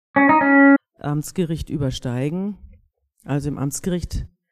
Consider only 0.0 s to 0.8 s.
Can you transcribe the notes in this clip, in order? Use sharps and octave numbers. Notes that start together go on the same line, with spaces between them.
C#4
D#4
C#4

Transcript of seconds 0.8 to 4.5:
Amtsgericht übersteigen, also im Amtsgericht